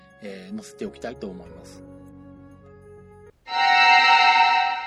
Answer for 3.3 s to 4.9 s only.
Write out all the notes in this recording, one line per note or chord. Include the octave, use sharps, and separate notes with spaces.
F#5 G5 A#5 E6 C7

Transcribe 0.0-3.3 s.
えー、載せておきたいと思います。